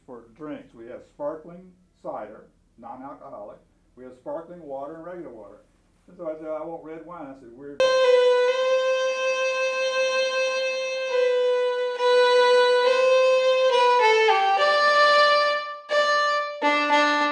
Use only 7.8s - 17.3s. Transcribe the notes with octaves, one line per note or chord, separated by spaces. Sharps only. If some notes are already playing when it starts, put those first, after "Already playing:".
Already playing: C5
B4
C5
B4
B4
C5
B4
A4
G4
D5
D5
D4
D4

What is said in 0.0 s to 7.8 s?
for drinks. We have sparkling cider, non-alcoholic. We have sparkling water and regular water. And so I said, I want red wine. I said, we're